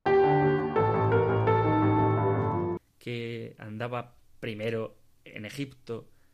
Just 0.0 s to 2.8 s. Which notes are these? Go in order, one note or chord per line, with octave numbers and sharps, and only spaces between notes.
D#2 G4
D3
D#2
D#2
A1 A4
A1
A1 A#4
A1
A1 A4
D#3
A1
A1
G2
G1
F3